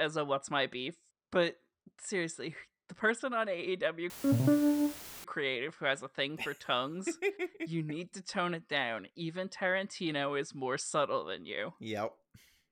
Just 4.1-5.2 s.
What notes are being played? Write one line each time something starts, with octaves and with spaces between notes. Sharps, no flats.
C#4
A#2
C3
D4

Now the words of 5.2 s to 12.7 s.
Creative who has a thing for tongues, you need to tone it down. Even Tarantino is more subtle than you. Yep.